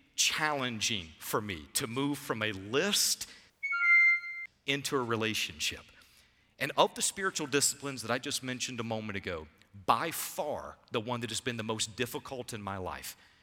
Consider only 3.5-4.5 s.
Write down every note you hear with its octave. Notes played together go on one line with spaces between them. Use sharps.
C#7
F6
C7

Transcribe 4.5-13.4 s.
into a relationship. And of the spiritual disciplines that I just mentioned a moment ago, by far the one that has been the most difficult in my life